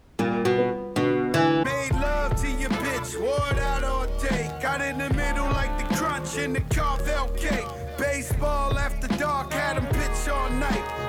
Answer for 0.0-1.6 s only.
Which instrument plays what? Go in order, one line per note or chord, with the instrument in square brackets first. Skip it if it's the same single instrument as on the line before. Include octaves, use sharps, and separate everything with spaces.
[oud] A#2 [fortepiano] G3
[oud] B2
[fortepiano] B3
[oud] B2 [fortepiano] D3
[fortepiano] D2 [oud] E3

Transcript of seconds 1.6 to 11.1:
Made love to your bitch, wore it out all day. Got in the middle like the crunch in the Carvel cake. Baseball after dark, had him pitch all night.